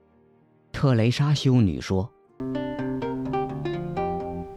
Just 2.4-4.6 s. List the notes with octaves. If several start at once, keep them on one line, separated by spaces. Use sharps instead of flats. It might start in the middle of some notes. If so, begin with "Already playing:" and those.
Already playing: C3
D4
C3
C3 A#4
D2
G4
D2
F4
F3
F2 G4
F2